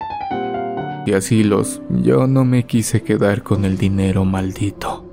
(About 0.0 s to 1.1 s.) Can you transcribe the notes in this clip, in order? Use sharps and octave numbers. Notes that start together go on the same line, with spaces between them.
A5
G#5
G5
A#2 G3 C4 F#5
F5
D3 F#3 A#3 F#5